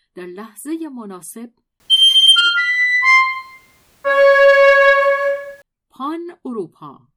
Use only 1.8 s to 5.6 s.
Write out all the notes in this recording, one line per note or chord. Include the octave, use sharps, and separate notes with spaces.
G7
F6
B6
C6
C#5